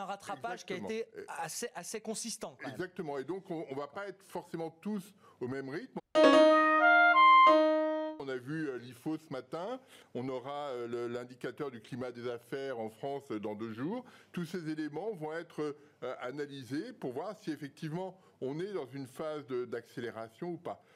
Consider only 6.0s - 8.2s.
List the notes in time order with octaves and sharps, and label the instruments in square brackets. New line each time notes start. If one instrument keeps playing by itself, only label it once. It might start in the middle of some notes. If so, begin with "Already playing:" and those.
[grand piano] D#4
C#4
D#4
[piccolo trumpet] D#5
F5
C6
[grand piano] D#4